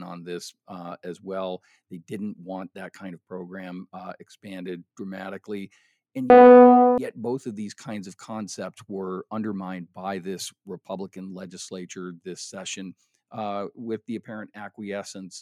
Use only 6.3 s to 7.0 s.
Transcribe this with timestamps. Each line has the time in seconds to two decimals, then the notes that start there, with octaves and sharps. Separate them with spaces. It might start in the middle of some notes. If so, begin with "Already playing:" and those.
Already playing: B3